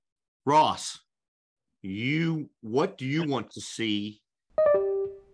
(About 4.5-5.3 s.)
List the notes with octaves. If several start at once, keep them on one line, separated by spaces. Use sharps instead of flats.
D#5
D5
G4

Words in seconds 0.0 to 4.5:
Ross, you what do you want to see